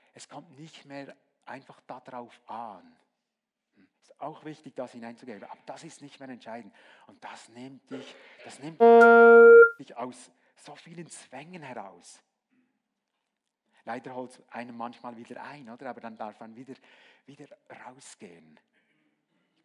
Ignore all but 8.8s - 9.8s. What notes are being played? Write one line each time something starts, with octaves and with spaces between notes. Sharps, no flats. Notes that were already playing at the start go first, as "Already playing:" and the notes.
Already playing: A#3
A#4